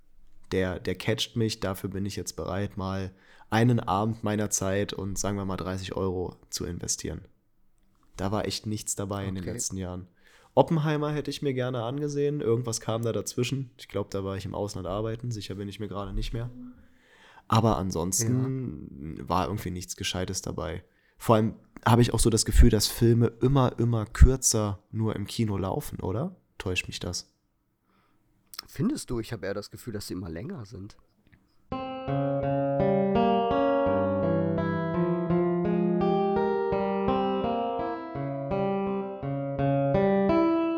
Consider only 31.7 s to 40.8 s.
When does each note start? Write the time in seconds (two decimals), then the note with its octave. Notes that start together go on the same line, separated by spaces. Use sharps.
31.72 C4
32.08 C#3
32.43 C#3
32.80 G3
33.15 A#3
33.51 C#4
33.86 G2
34.23 E3
34.58 E4
34.94 F3
35.30 F3
35.65 G#3
36.01 G4
36.36 A#4
36.72 G3
37.08 C4
37.44 A#3
37.79 E4
38.15 C#3
38.51 G3
38.87 C4
39.23 C#3
39.59 C#3
39.94 G3
40.29 E4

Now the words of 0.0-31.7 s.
der, der catcht mich, dafür bin ich jetzt bereit, mal einen Abend meiner Zeit und sagen wir mal 30 Euro zu investieren. Da war echt nichts dabei in den Okay. letzten Jahren. Oppenheimer hätte ich mir gerne angesehen. Irgendwas kam da dazwischen. Ich glaube, da war ich im Ausland arbeiten. Sicher bin ich mir gerade nicht mehr. Aber ansonsten war irgendwie nichts Gescheites dabei. Vor allem habe ich auch so das Gefühl, dass Filme immer, immer kürzer nur im Kino laufen, oder? Täuscht mich das? Findest du? Ich habe eher das Gefühl, dass sie immer länger sind.